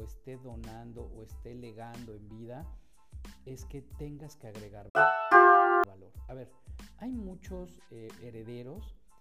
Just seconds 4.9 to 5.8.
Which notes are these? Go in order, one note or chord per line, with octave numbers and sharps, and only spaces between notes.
E5 F#5 A5 E6
F4 G4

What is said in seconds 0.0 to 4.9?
esté donando o esté legando en vida, es que tengas que agregar